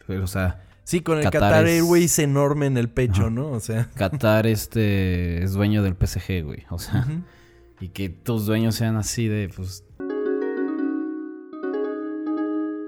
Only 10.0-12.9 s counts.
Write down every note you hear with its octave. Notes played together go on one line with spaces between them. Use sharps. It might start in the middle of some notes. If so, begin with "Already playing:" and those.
Already playing: C#4 F#4
D#4 G#4
C#4 F#4
F#4 A#4
C#4 F#4
D#4
C#4 F#4
D#4
C#4 F#4
D#4 G#4
D#4 G#4
D#4 G#4
D#4 G#4